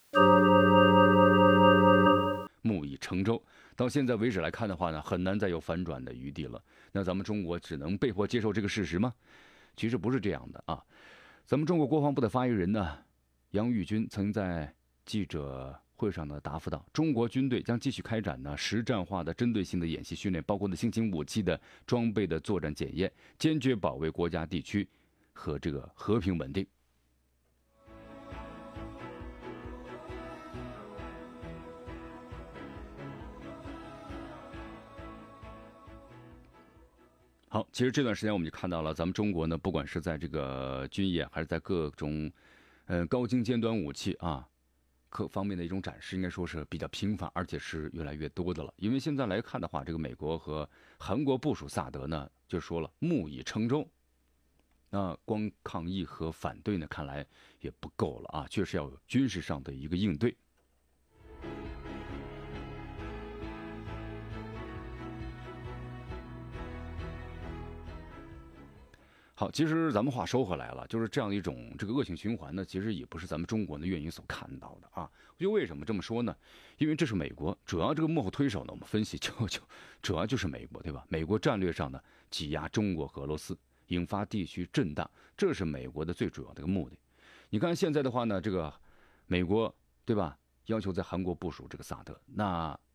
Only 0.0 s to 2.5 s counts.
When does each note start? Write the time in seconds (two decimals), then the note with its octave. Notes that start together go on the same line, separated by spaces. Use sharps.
0.15 G2 F#3 G4 G#4 C5 A#5